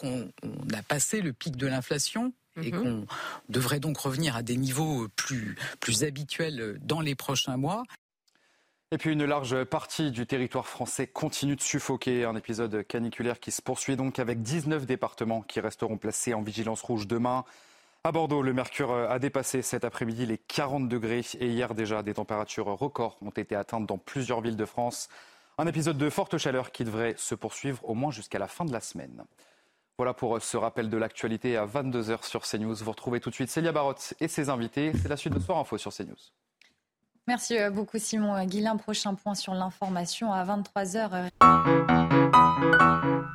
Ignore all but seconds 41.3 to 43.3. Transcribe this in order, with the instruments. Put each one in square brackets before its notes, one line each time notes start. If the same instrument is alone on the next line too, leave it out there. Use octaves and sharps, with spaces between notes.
[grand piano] E2 C#6 E6
C#3 E3
E2
C#3 E3
E2 B5 D#6
C#3
E3
F#6
E2 C#6 E6
C#3 E3